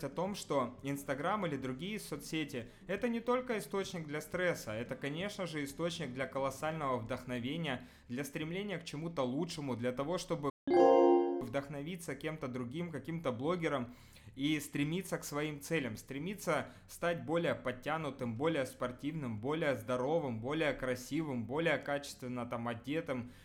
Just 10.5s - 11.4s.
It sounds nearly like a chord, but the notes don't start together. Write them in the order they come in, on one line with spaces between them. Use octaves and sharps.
C#4 F4 G5 C5 A#4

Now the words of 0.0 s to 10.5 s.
о том, что Инстаграм или другие соцсети– это не только источник для стресса, это, конечно же, источник для колоссального вдохновения, для стремления к чему-то лучшему, для того, чтобы